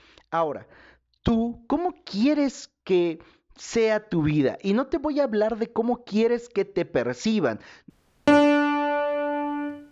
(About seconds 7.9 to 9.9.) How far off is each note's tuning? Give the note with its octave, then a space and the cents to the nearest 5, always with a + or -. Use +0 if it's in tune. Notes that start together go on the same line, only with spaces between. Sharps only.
D4 -15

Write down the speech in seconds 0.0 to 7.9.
Ahora, tú, ¿cómo quieres que sea tu vida. Y no te voy a hablar de cómo quieres que te perciban.